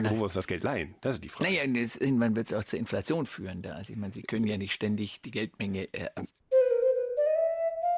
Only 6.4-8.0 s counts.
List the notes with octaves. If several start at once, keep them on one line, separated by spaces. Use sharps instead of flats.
C5
B4
A#4
C5
B4
D5
D#5
E5
F5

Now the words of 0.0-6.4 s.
Die Frage, wo wir uns das Geld leihen? Das ist die Frage. Naja, das, irgendwann wird es auch zur Inflation führen. Da. Also ich meine, Sie können ja nicht ständig die Geldmenge äh, erhöhen.